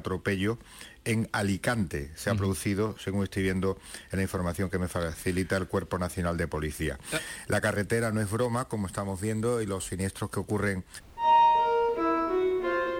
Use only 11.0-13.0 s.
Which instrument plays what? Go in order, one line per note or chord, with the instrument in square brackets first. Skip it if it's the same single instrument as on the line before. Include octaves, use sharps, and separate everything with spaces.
[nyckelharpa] D#5 A#5
A#4
E4
F#4
F4 C5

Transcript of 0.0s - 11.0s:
atropello en Alicante. Se ha producido, según estoy viendo en la información que me facilita el Cuerpo Nacional de Policía. Ah. La carretera no es broma, como estamos viendo, y los siniestros que ocurren